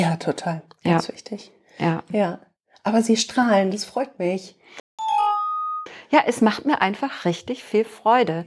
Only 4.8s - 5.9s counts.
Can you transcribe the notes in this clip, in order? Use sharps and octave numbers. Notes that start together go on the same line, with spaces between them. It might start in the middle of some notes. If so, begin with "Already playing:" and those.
A5
G#5
D#6